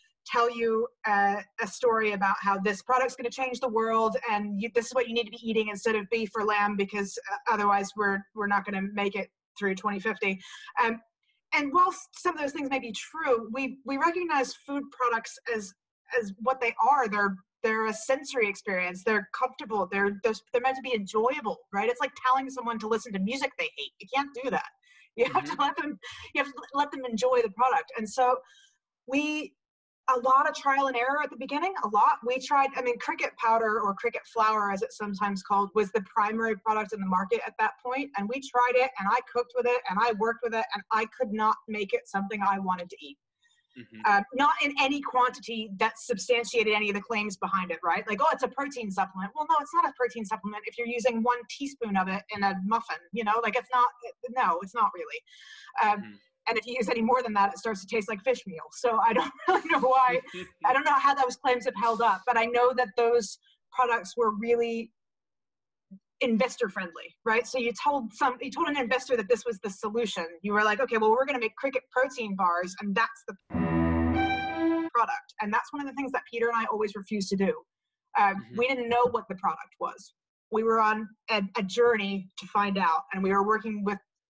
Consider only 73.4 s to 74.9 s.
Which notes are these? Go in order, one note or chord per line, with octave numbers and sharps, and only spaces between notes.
E2
G5
E4